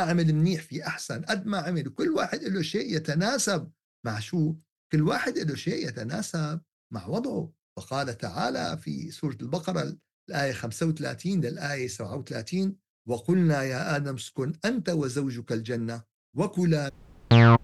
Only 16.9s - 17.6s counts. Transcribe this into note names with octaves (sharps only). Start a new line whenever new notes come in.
A#2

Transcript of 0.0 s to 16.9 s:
عمل منيح في أحسن. قد ما عمل كل واحد له شيء يتناسب مع شو؟ كل واحد له شيء يتناسب مع وضعه. وقال تعالى في سورة البقرة الآية 35 للآية 37 وقلنا يا آدم اسكن أنت وزوجك الجنة وكلا